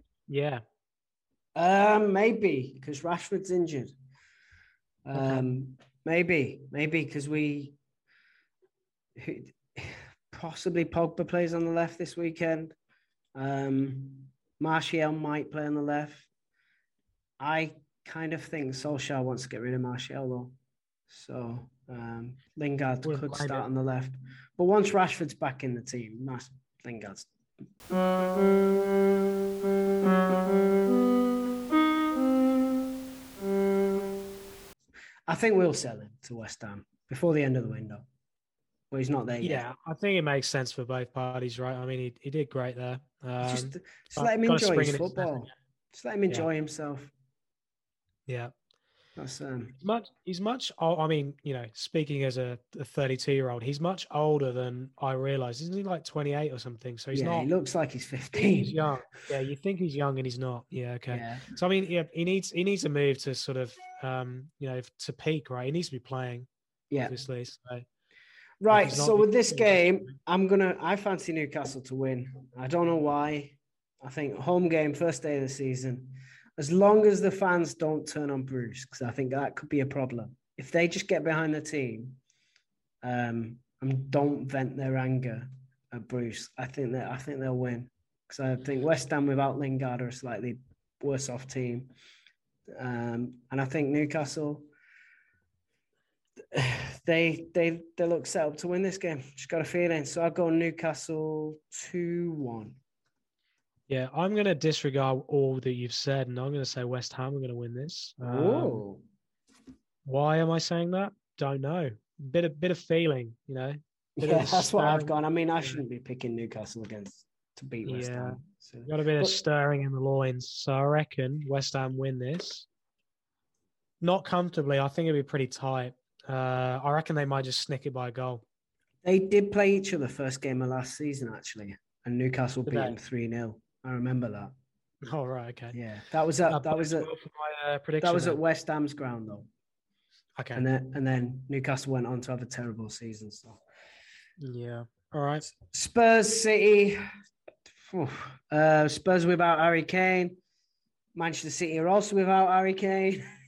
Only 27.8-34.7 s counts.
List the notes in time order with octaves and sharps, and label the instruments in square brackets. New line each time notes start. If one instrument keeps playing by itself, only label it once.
[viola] F#3
G3
G3
G3
F#3
G3
B3
D#4
C4
G3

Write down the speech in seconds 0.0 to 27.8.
Yeah. Um, maybe because Rashford's injured. Um, okay. maybe, maybe because we possibly Pogba plays on the left this weekend. Um, Martial might play on the left. I kind of think Solskjaer wants to get rid of Martial though. So um, Lingard We're could start it. on the left. But once Rashford's back in the team, Lingard's.